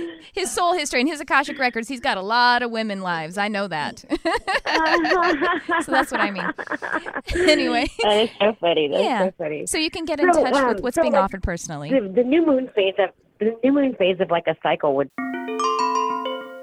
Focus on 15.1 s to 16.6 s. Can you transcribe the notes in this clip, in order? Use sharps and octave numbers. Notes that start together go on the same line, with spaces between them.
C4
F4
A4
D6
A4 C6
C4 B5
A4 C6
C4
C4 C5
C4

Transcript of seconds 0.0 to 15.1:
his soul history and his akashic records, he's got a lot of women lives. I know that. so that's what I mean. anyway, that is so funny. That's yeah. so funny. So you can get in So, touch with um, what's so, being like, offered personally. the, the new moon phase of the new moon phase of like a cycle would